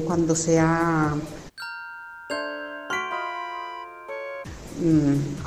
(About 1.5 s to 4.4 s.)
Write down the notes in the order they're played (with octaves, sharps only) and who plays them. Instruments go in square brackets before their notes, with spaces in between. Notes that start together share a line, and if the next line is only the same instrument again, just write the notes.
[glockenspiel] A#5 F6 G6
[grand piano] D4 [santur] A4 C5 E5 [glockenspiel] G6 G#6 F7
[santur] F#4 [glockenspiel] C6 D7 [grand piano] F6 B6
[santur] F4 D#5 [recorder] B5
[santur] A4 [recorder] C#5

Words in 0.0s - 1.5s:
cuando sea